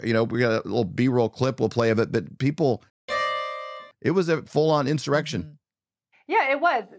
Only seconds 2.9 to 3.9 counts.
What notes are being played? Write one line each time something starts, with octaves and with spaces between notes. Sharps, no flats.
C5 D5 D#5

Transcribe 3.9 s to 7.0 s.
it was a full on insurrection. Yeah, it was.